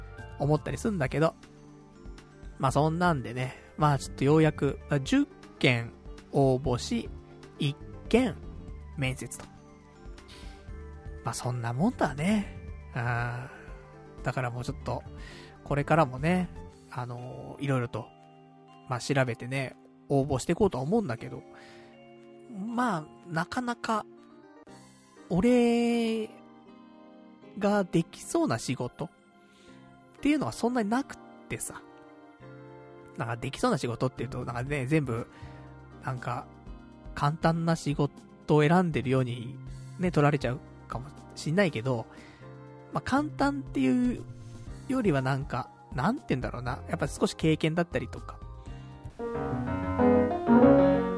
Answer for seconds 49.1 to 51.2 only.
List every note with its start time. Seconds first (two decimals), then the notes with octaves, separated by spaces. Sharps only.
49.19 A#3
49.35 C#2
49.51 B2
49.67 F#2
49.83 F#2
49.99 G#3 B3
50.15 D#4
50.31 F4
50.47 C#3 A#3
50.55 B3
50.62 C#2 C#4
50.78 F#3
50.94 A#3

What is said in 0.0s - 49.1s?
思ったりすんだけど。まあそんなんでね。まあちょっとようやく、10 件応募し、1件面接と。まあそんなもんだね。あだからもうちょっと、これからもね、あのー、いろいろと、まあ調べてね、応募していこうとは思うんだけど、まあ、なかなか、俺ができそうな仕事っていうのはそんなになくってさ。なんかできそうな仕事っていうと、なんかね、全部、なんか、簡単な仕事を選んでるように、ね、取られちゃうかもしんないけど、まあ、簡単っていうよりはなんか、なんて言うんだろうな。やっぱ少し経験だったりとか、